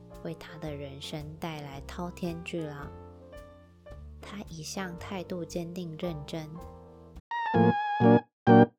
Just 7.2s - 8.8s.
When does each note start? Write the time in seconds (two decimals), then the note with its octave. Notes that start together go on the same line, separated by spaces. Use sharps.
7.31 A#5
7.46 A5
7.54 A2 F3 A#3 G#5
8.00 A#2 F#3 A#3 D4
8.47 A#2 F#3 A#3 D4 G5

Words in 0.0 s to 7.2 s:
为他的人生带来滔天巨浪。他一向态度坚定认真，